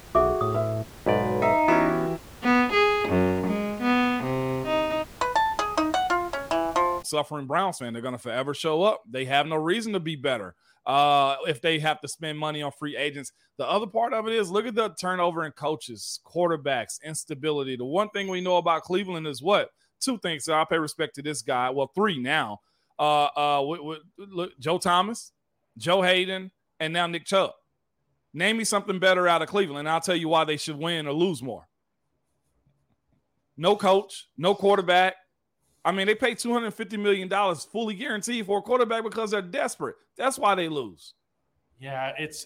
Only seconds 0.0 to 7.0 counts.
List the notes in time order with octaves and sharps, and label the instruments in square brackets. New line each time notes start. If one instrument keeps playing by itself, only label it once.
[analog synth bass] B1 [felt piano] F#4 G#4 F#5 [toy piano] A4 E5 D6
[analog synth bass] A2 [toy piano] D#6
[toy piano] F#4 B4 [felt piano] E5
[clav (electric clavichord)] B1 G#2 D5 [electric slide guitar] B4
[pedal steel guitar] D#4 [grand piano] E5
[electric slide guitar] E3 F#4 G4 [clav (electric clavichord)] B3 C#4 [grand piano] E4
[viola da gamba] B3
G#4
F#2
G#3
B3
C3
D#4
[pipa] B4
A5
G#4
D#4
F#5
F4
C#4
E3
F3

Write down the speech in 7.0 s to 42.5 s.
suffering Browns fan, they're going to forever show up. They have no reason to be better uh, if they have to spend money on free agents. The other part of it is look at the turnover in coaches, quarterbacks, instability. The one thing we know about Cleveland is what two things. So I pay respect to this guy. Well, three now. Uh, uh, with, look, Joe Thomas Joe Haden, and now Nick Chubb. Name me something better out of Cleveland, I'll tell you why they should win or lose more. No coach, no quarterback. I mean, they pay $250 million fully guaranteed for a quarterback because they're desperate. That's why they lose. Yeah, it's